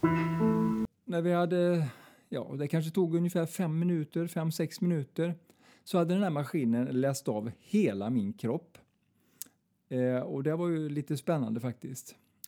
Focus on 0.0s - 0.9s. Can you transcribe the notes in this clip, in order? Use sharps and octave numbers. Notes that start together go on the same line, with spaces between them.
E3 E4
A3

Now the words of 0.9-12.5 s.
när vi hade, ja det kanske tog ungefär fem minuter, fem, sex minuter så hade den här maskinen läst av hela min kropp. Eh, och det var ju lite spännande faktiskt.